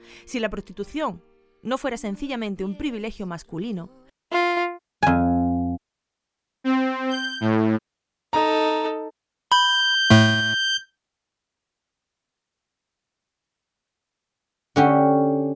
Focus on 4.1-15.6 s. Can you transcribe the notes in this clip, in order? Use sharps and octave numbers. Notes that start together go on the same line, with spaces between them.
F4
F2 G#5
C4
G6
A2
D#4 A4 A#5
B5 G6
A2 A3
D3 C#4 G4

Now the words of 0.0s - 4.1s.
Si la prostitución no fuera sencillamente un privilegio masculino,